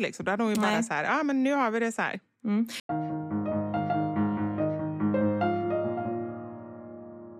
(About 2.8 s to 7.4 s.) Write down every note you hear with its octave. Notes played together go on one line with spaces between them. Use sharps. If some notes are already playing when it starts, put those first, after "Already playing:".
D#3 F5
D#3
G#2
D#5
G#2
D#3 F5
D#3 F5
G#2
G#2
D#3 D#5
D#3
G#2
C5
G#2
F3 F5
F3
D#5
A#2
F5
A#2